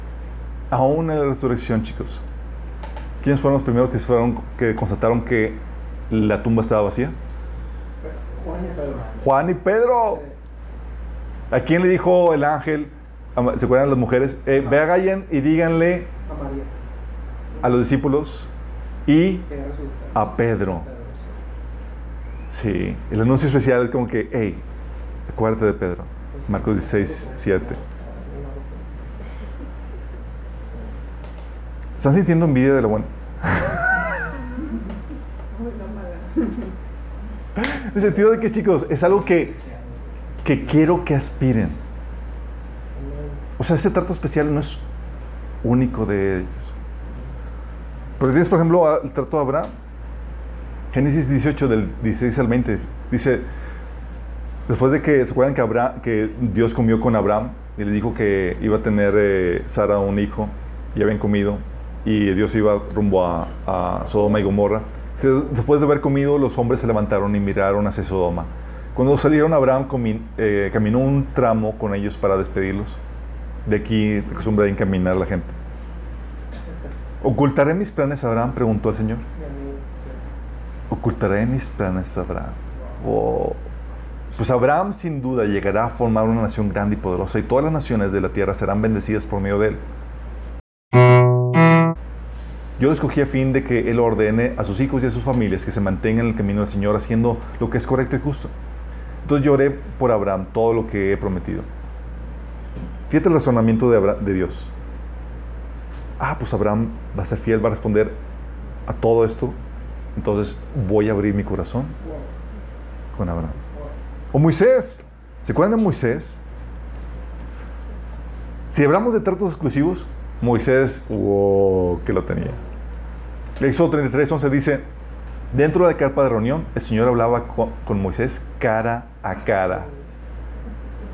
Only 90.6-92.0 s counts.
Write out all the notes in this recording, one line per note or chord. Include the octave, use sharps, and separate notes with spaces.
B2
E3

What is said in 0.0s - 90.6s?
Aún en la resurrección, chicos, ¿Quiénes fueron los primeros que, fueron, que constataron que la tumba estaba vacía? Juan y Pedro. Juan y Pedro. ¿A quién le dijo el ángel? a- ¿Se acuerdan las mujeres? Eh, vayan y díganle A María. a los discípulos y a Pedro. Sí. Sí, el anuncio especial es como que, hey, acuérdate de Pedro. Marcos 16, 7. ¿Están sintiendo envidia de la buena? En el sentido de que, chicos, es algo que, que quiero que aspiren. O sea, ese trato especial no es único de ellos. Porque tienes, por ejemplo, el trato de Abraham. Génesis 18, del 16 al 20, dice, después de que se acuerdan que, Abraham, que Dios comió con Abraham y le dijo que iba a tener eh, Sara un hijo, y habían comido, y Dios iba rumbo a, Sodoma y Gomorra. Después de haber comido, los hombres se levantaron y miraron hacia Sodoma. Cuando salieron, Abraham eh, caminó un tramo con ellos para despedirlos. De aquí la costumbre de encaminar la gente. ¿Ocultaré mis planes Abraham? Preguntó el Señor. Ocultaré mis planes Abraham. Oh. Pues Abraham sin duda llegará a formar una nación grande y poderosa y todas las naciones de la tierra serán bendecidas por medio de él.